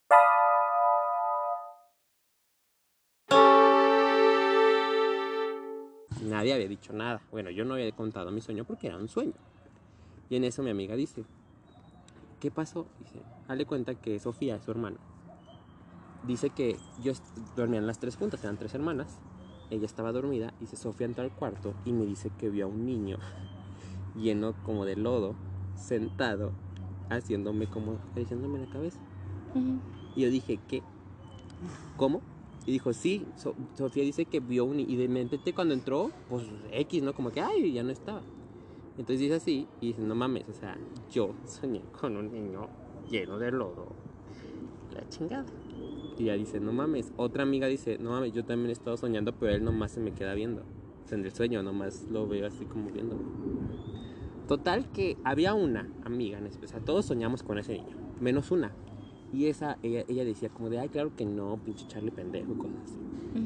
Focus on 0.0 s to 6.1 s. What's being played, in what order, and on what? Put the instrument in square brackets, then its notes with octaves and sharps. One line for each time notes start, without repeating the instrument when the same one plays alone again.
[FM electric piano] D5 F5 A5 B5 D#6
[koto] C#4 [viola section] G4 A4